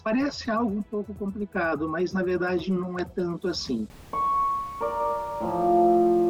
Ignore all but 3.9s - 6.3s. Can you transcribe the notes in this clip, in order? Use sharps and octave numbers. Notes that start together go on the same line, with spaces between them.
C#6
A#4 D5
A2 F3